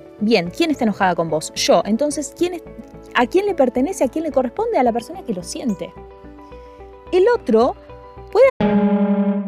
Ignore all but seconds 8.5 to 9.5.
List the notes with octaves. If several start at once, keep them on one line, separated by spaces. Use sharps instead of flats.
G3 G#3